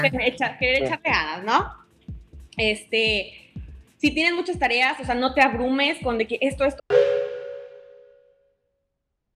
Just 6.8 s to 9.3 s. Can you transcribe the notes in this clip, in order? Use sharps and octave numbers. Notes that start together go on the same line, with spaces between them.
G#4 B4 C#5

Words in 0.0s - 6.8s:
Querer, echarte ganas, ¿no? Este. Si tienes muchas tareas, o sea, no te abrumes con de que esto es.